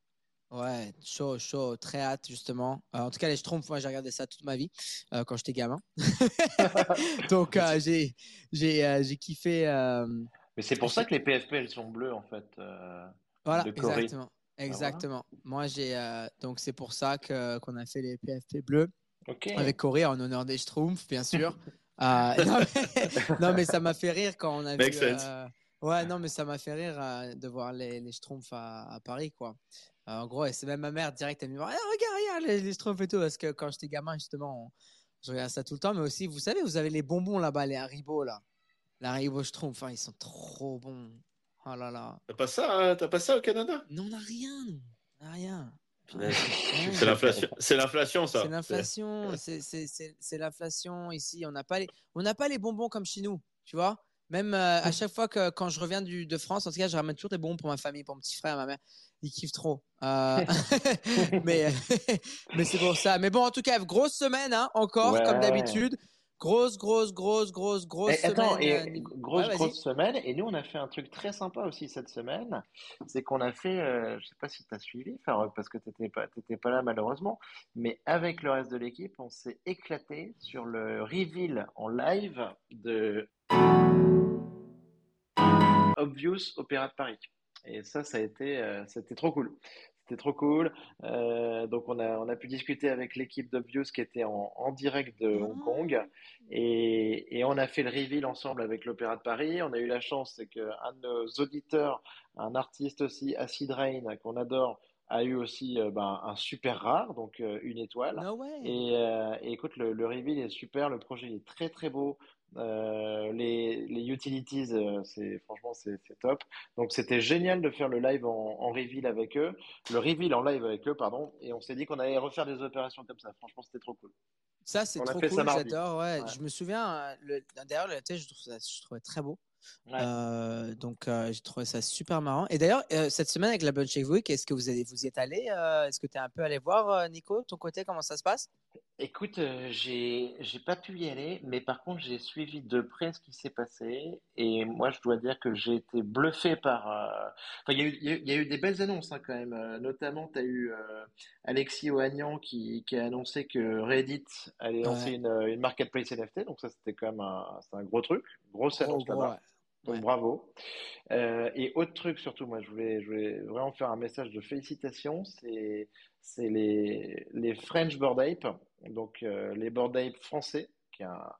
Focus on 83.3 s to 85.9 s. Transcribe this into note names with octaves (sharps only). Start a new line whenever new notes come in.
E2 B2 F#3 A3 C#4 B5
G2 E3 G#3 B3 D#4 B5
B5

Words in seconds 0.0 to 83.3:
Ouais, chaud, chaud, très hâte justement. Euh, en tout cas, les Schtroumpfs, moi j'ai regardé ça toute ma vie euh, quand j'étais gamin. Donc euh, j'ai j'ai j'ai kiffé. Mais c'est pour ça que les PFP elles sont bleues en fait. Voilà, Corée. Exactement, exactement. Moi j'ai euh, donc c'est pour ça que qu'on a fait les PFP bleus ok. avec Corée en honneur des Schtroumpfs, bien sûr. Euh, non, mais, non, mais ça m'a fait rire quand on a Make vu. sense. euh, ouais, non mais ça m'a fait rire de voir les les Schtroumpfs à, à Paris quoi. En gros, et c'est même ma mère direct elle me dit Ah, regarde, regarde les, les Schtroumpfs et tout parce que quand j'étais gamin justement, on- je regardais ça tout le temps. Mais aussi, vous savez, vous avez les bonbons là-bas, les Haribo là, les Haribo Schtroumpfs, hein, ils sont trop bons. Oh là là. T'as pas ça, hein t'as pas ça au Canada? Non, on n'a rien, nous. On n'a rien. Ouais. C'est l'inflation, c'est l'inflation ça. C'est l'inflation, c'est c'est c'est c'est l'inflation ici. On n'a pas les on n'a pas les bonbons comme chez nous, tu vois. Même euh, à chaque fois que quand je reviens du, de France, en tout cas, je ramène toujours des bonbons pour ma famille, pour mon petit frère, ma mère. Ils kiffent trop. Euh, mais mais c'est pour ça. Mais bon, en tout cas, grosse semaine, hein, encore Ouais. comme d'habitude. Grosse, grosse, grosse, grosse, grosse Et attends, semaine. et euh, grosse, Ouais, grosse semaine. Et nous, on a fait un truc très sympa aussi cette semaine. C'est qu'on a fait, euh, je sais pas si tu as suivi, Farok, parce que t'étais pas, t'étais pas là malheureusement, mais avec le reste de l'équipe, on s'est éclaté sur le reveal en live de